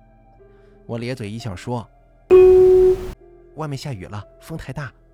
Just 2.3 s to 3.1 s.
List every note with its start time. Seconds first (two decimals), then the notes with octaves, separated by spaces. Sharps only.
2.31 F#4